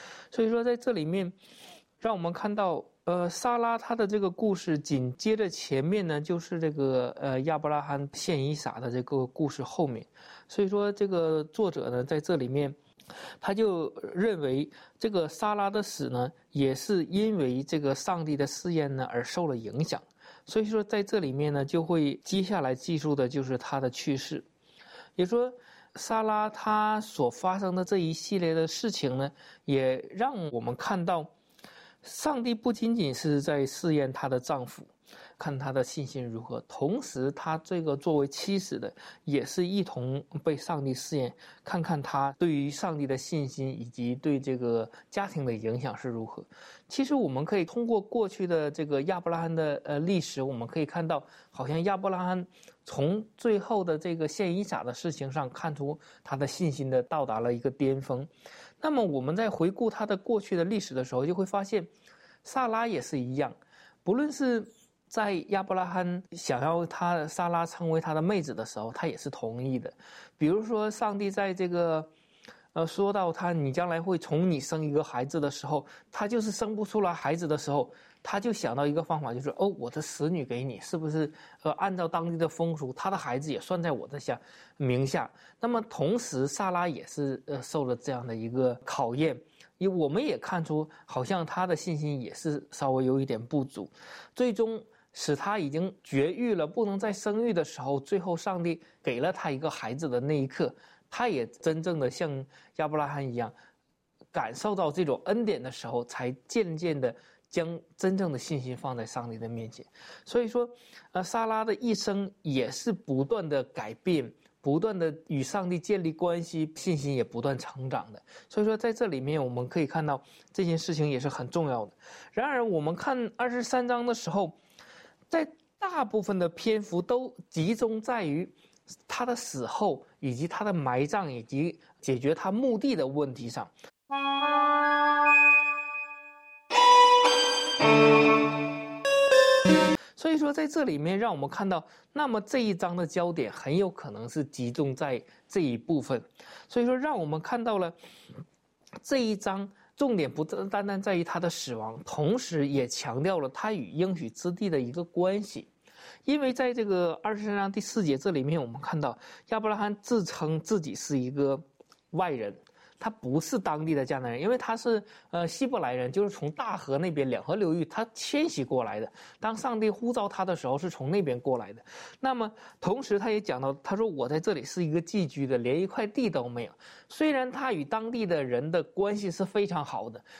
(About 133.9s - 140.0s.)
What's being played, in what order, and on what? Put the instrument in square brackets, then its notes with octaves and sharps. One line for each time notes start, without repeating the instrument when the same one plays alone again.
[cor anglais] C#4 [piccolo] G#5
[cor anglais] D4
[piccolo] G#6
D#7
[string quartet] B4 B5
G6
D3 A3
[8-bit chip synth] C#5
C5 A6
F#3 D#4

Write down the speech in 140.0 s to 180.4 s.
所以说，在这里面让我们看到，那么这一章的焦点很有可能是集中在这一部分。所以说，让我们看到了这一章。重点不单单在于他的死亡，同时也强调了他与应许之地的一个关系，因为在这个二十三章第四节这里面，我们看到亚伯拉罕自称自己是一个外人。他不是当地的迦南人，因为他是呃希伯来人，就是从大河那边两河流域他迁徙过来的。当上帝呼召他的时候，是从那边过来的。那么同时他也讲到，他说我在这里是一个寄居的，连一块地都没有。虽然他与当地的人的关系是非常好的，